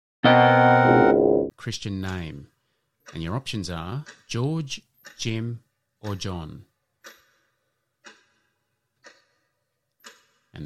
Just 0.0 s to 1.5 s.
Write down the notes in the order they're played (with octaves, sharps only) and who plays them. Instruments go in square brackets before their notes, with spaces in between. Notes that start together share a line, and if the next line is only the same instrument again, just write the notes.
[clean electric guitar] B2 D#5 [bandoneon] C4 A#4 F#5
[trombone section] G#1 C#2